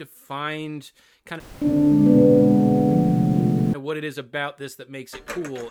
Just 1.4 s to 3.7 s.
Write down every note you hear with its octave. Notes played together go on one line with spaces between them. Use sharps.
D4
D3 C4
G#3
B3
B2 C4
G#3
D3
F3 A3
C3
F3 A3
C3